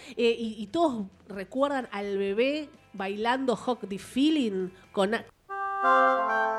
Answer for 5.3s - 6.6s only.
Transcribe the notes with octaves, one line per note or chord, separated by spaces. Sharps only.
G4
C4 F5
F5
A3
G5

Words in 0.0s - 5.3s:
Eh, y, y todos recuerdan al bebé bailando Hawk the Feeling con,